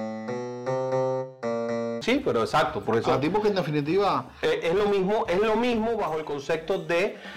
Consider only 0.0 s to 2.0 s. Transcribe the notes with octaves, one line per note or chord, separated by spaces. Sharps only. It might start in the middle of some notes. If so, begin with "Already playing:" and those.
Already playing: A2
B2
C3
C3
A#2
A#2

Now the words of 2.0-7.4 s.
Sí, pero exacto, por eso A tipos que en definitiva Eh, es lo mismo, es lo mismo bajo el concepto de